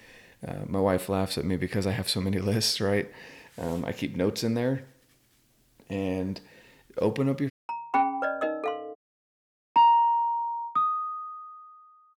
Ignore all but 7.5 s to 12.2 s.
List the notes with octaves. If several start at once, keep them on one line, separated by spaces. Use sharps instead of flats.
A#5
C#4 G#4 G5 B5
B4 D5 D#5
D#4 A#4 D#5 E6
A4 F5 C6
A#5
D#6